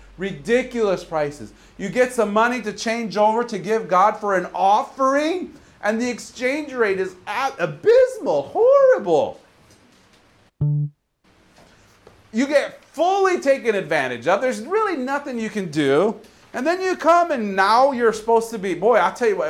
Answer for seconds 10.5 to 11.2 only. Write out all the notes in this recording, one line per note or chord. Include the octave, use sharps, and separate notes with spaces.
D3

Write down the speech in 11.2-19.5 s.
You get fully taken advantage of. There's really nothing you can do. And then you come and now you're supposed to be, boy, I'll tell you what,